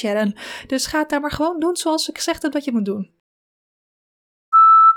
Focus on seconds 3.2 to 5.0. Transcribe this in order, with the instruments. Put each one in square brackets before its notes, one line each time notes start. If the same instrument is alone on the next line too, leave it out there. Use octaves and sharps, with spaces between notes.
[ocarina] E6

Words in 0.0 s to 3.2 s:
Sharon. Dus ga het daar maar gewoon doen zoals ik gezegd heb dat je moet doen.